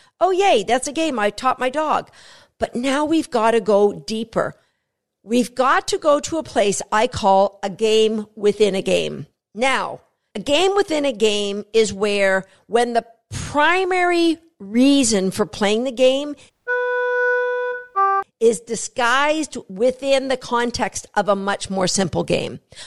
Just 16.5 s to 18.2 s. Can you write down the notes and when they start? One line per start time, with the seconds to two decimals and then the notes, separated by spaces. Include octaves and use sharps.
16.67 B4
17.96 G4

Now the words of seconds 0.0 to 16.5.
Oh, yay, that's a game I taught my dog. But now we've got to go deeper. We've got to go to a place I call a game within a game. Now, a game within a game is where when the primary reason for playing the game